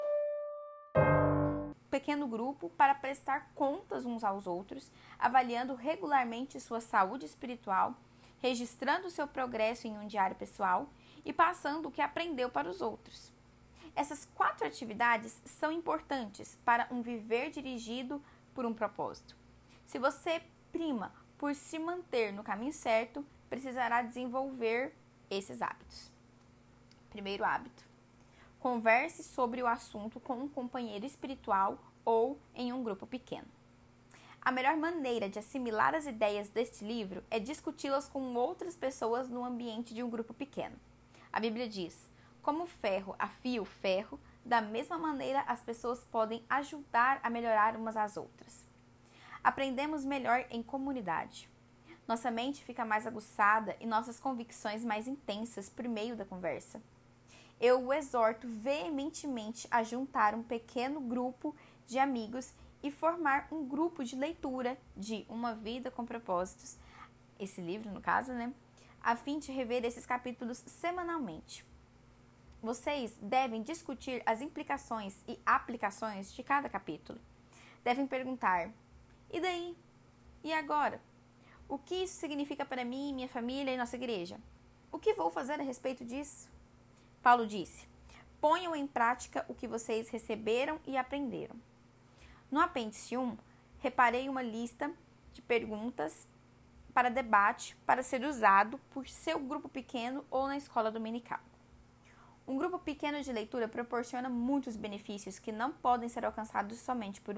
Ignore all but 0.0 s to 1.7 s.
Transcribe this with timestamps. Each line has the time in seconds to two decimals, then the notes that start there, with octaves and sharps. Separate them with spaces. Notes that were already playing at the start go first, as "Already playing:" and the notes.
Already playing: D5
0.95 G1 G2 D3 C5 D#5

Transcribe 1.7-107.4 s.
pequeno grupo para prestar contas uns aos outros, avaliando regularmente sua saúde espiritual, registrando seu progresso em um diário pessoal e passando o que aprendeu para os outros. Essas quatro atividades são importantes para um viver dirigido por um propósito. Se você prima por se manter no caminho certo, precisará desenvolver esses hábitos. Primeiro hábito: converse sobre o assunto com um companheiro espiritual ou em um grupo pequeno. A melhor maneira de assimilar as ideias deste livro é discuti-las com outras pessoas no ambiente de um grupo pequeno. A Bíblia diz: como o ferro afia o ferro, da mesma maneira as pessoas podem ajudar a melhorar umas às outras. Aprendemos melhor em comunidade. Nossa mente fica mais aguçada e nossas convicções mais intensas por meio da conversa. Eu o exorto veementemente a juntar um pequeno grupo de amigos e formar um grupo de leitura de Uma Vida com Propósitos, esse livro, no caso, né? a fim de rever esses capítulos semanalmente. Vocês devem discutir as implicações e aplicações de cada capítulo. Devem perguntar: e daí? E agora? O que isso significa para mim, minha família e nossa igreja? O que vou fazer a respeito disso? Paulo disse: Ponham em prática o que vocês receberam e aprenderam. No apêndice 1, reparei uma lista de perguntas para debate para ser usado por seu grupo pequeno ou na escola dominical. Um grupo pequeno de leitura proporciona muitos benefícios que não podem ser alcançados somente por